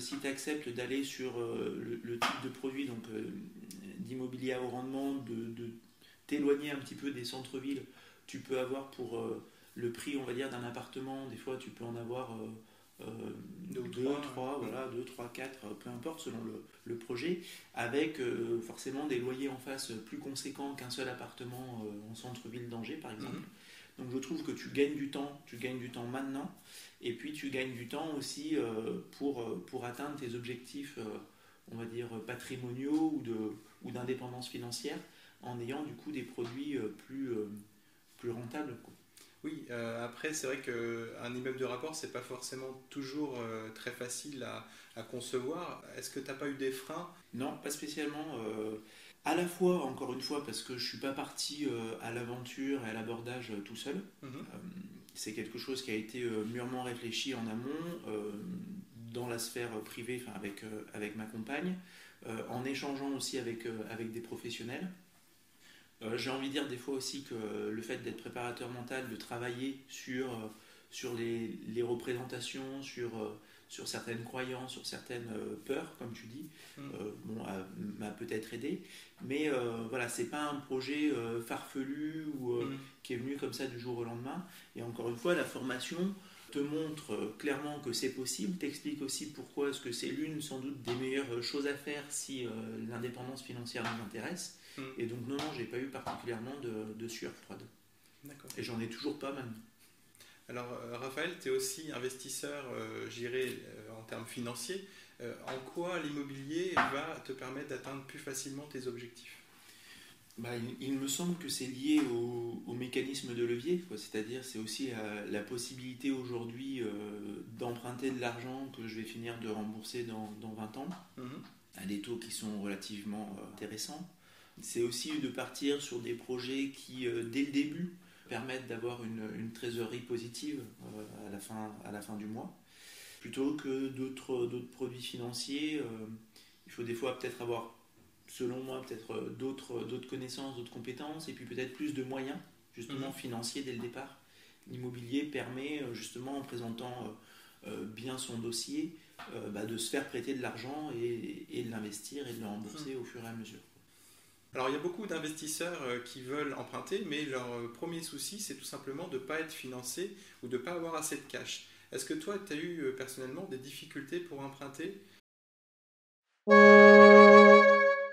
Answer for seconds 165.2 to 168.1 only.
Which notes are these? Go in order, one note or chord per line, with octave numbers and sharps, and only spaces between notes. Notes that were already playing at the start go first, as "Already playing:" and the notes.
G#3 C#5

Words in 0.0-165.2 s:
Si tu acceptes d'aller sur le, type de produit, donc d'immobilier à haut rendement, de, de t'éloigner un petit peu des centres-villes tu peux avoir pour euh, le prix, on va dire, d'un appartement, des fois tu peux en avoir euh, euh, deux, trois, voilà, deux, trois, quatre, peu importe selon le, projet, avec forcément des loyers en face plus conséquents qu'un seul appartement en centre-ville d'Angers par exemple. Mhm. Donc je trouve que tu gagnes du temps, tu gagnes du temps maintenant, et puis tu gagnes du temps aussi pour, pour atteindre tes objectifs, on va dire, patrimoniaux ou, de, ou d'indépendance financière, en ayant du coup des produits plus plus rentable. Oui, euh, après, c'est vrai qu'un immeuble de rapport, c'est pas forcément toujours euh, très facile à, concevoir. Est-ce que tu n'as pas eu des freins? Non, pas spécialement. Euh, à la fois, encore une fois, parce que je suis pas parti à l'aventure et à l'abordage tout seul. Mhm. c'est quelque chose qui a été mûrement réfléchi en amont, dans la sphère privée, avec, avec ma compagne, en échangeant aussi avec, avec des professionnels. Euh, j'ai envie de dire des fois aussi que le fait d'être préparateur mental, de travailler sur, euh, sur les, les, représentations, sur, euh, sur certaines croyances, sur certaines peurs, comme tu dis, mm. bon, m'a peut-être aidé. Mais voilà, c'est pas un projet farfelu ou mm. qui est venu comme ça du jour au lendemain. Et encore une fois, la formation te montre clairement que c'est possible, t'explique aussi pourquoi est-ce que c'est l'une sans doute des meilleures choses à faire si l'indépendance financière nous intéresse. Mm. Et donc, non, non, j'ai pas eu particulièrement de, de sueur froide. Et j'en ai toujours pas même. Alors, euh, Raphaël, tu es aussi investisseur, euh, j'irai euh, en termes financiers. en quoi l'immobilier va te permettre d'atteindre plus facilement tes objectifs? Bah, il, me semble que c'est lié au, mécanisme de levier, c'est-à-dire c'est aussi la possibilité aujourd'hui d'emprunter de l'argent que je vais finir de rembourser dans, dans 20 ans, mm-hmm. à des taux qui sont relativement intéressants. C'est aussi de partir sur des projets qui, euh, dès le début, permettent d'avoir une, trésorerie positive euh, à, la fin, à la fin du mois. Plutôt que d'autres produits financiers, euh, il faut des fois peut-être avoir, selon moi, peut-être d'autres connaissances, d'autres compétences, et puis peut-être plus de moyens, justement, mhm. financiers dès le départ. L'immobilier permet, justement, en présentant bien son dossier, bah, de se faire prêter de l'argent et, et de l'investir et de le rembourser mhm. au fur et à mesure. Alors il y a beaucoup d'investisseurs euh, qui veulent emprunter, mais leur euh, premier souci, c'est tout simplement de ne pas être financé ou de ne pas avoir assez de cash. Est-ce que toi, tu as eu euh, personnellement des difficultés pour emprunter?